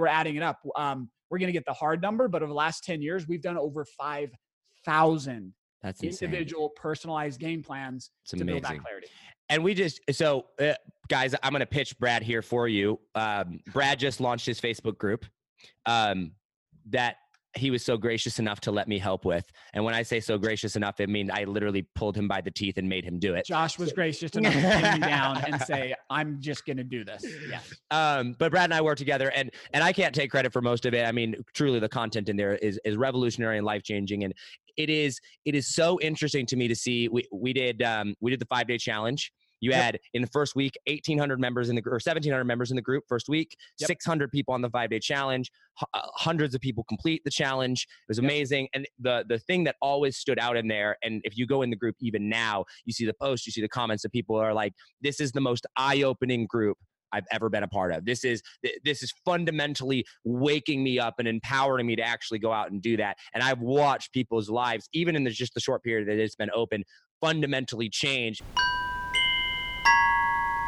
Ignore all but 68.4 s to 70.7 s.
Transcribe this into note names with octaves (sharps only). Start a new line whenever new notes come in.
B5 G6
C7 F#7 G7
A#5 C#6 G#6 B6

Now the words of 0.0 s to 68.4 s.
were adding it up. Um, we're going to get the hard number, but over the last 10 years we've done over 5,000 that's individual personalized game plans it's to amazing. build that clarity. And we just so uh, guys, I'm going to pitch Brad here for you. Um, Brad just launched his Facebook group um, that he was so gracious enough to let me help with. And when I say so gracious enough, it means I literally pulled him by the teeth and made him do it. Josh was gracious enough to pin me down and say, "I'm just going to do this." Yes. Um, but Brad and I work together, and and I can't take credit for most of it. I mean, truly, the content in there is is revolutionary and life changing, and it is it is so interesting to me to see. We we did um, we did the five day challenge. You yep. had in the first week 1,800 members in the or 1,700 members in the group first week, yep. 600 people on the five day challenge, h- uh, hundreds of people complete the challenge. It was amazing. Yep. And the the thing that always stood out in there, and if you go in the group even now, you see the posts, you see the comments that people are like, "This is the most eye opening group I've ever been a part of. This is this is fundamentally waking me up and empowering me to actually go out and do that. And I've watched people's lives, even in the, just the short period that it's been open, fundamentally change